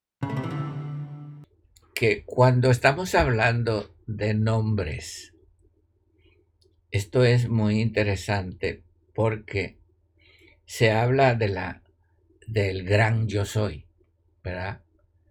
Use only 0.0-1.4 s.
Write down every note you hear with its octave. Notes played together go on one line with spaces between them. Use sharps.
C#3
A3
C3
E3
D3